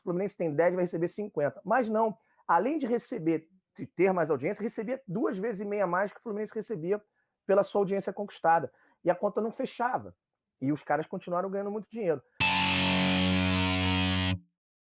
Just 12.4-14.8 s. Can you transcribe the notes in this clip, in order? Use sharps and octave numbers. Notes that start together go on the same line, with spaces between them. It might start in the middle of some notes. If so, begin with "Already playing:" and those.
F#2 A5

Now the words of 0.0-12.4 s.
O Fluminense tem 10, vai receber 50. Mas não, além de receber, de ter mais audiência, recebia duas vezes e meia mais que o Fluminense recebia pela sua audiência conquistada. E a conta não fechava. E os caras continuaram ganhando muito dinheiro.